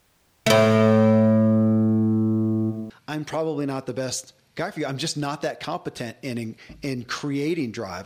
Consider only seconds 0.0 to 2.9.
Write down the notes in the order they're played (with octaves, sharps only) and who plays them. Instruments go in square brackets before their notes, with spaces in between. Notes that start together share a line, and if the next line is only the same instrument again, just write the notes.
[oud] A2 A3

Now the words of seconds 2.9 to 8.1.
I'm probably not the best guy for you. I'm just not that competent in in, creating drive.